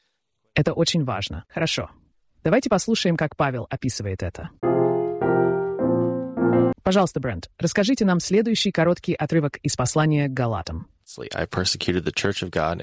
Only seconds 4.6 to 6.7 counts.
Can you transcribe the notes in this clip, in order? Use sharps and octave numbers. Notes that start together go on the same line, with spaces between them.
C3 F3 F4 G#4
C3 F3 G4 A#4
A#2 F3 C4
A#2 F3 A#3
C4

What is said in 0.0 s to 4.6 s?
Это очень важно. Хорошо. Давайте послушаем, как Павел описывает это.